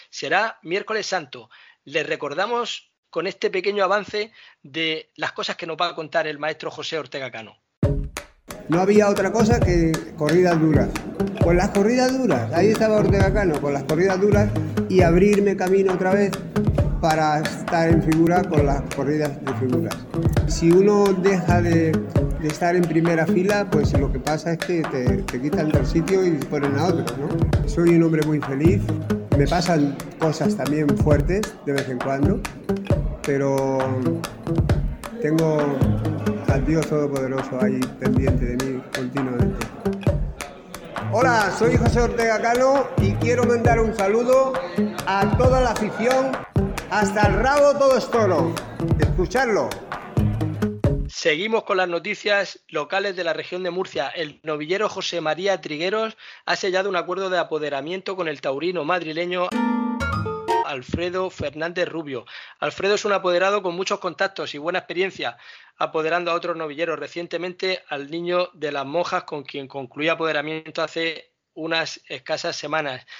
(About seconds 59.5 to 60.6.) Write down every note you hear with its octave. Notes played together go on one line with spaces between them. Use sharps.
A3 B3 D4 A#4
E2 C#5 F6
G#2 E3 D#6
A4
F4 F#4 A4 G5 G#5 A#5